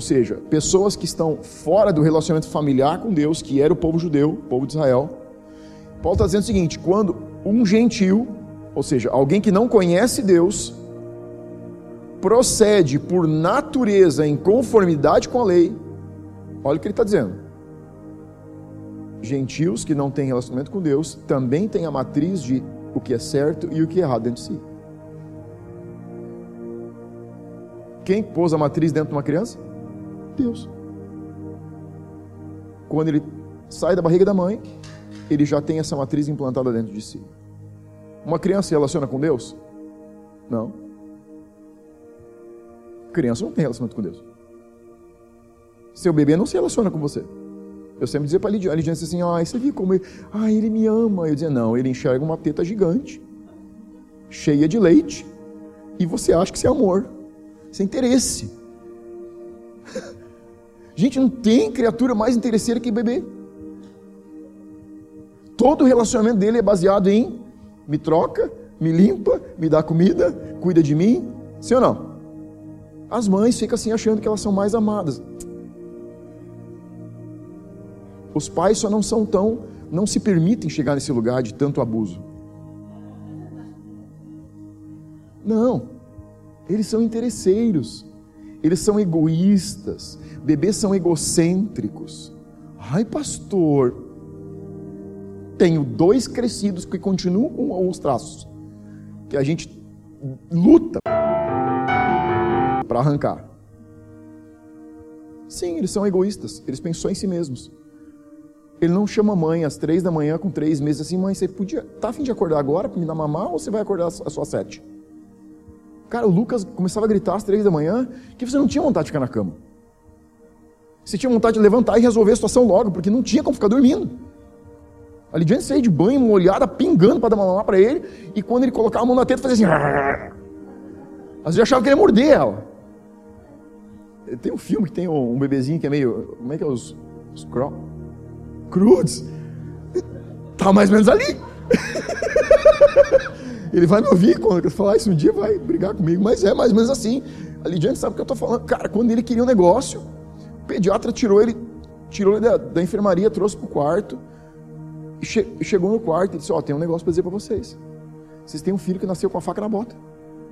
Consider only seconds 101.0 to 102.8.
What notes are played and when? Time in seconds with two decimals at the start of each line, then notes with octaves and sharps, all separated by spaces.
101.06 D2 E5
101.26 F3
101.48 C3
101.67 C3
101.88 D2 F#5
102.08 F3
102.29 D2
102.50 C3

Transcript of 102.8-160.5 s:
para arrancar. Sim, eles são egoístas, eles pensam em si mesmos. Ele não chama a mãe às três da manhã com três meses assim, mãe, você podia. Tá a fim de acordar agora para me dar mamar ou você vai acordar às suas sete? Cara, o Lucas começava a gritar às três da manhã que você não tinha vontade de ficar na cama. Você tinha vontade de levantar e resolver a situação logo, porque não tinha como ficar dormindo. A Lidiane saía de banho, molhada, pingando para dar mamar para ele, e quando ele colocava a mão na teta, fazia assim. Às vezes achava que ele ia morder ela. Tem um filme que tem um bebezinho que é meio. Como é que é os. Os cro... Crudes. Tá mais ou menos ali. Ele vai me ouvir quando eu falar isso um dia, vai brigar comigo, mas é mais ou menos assim. A Lidiane sabe o que eu estou falando. Cara, quando ele queria um negócio, o pediatra tirou ele, tirou ele da, da enfermaria, trouxe para o quarto, che, chegou no quarto e disse: Ó, oh, tem um negócio para dizer para vocês. Vocês têm um filho que nasceu com a faca na bota.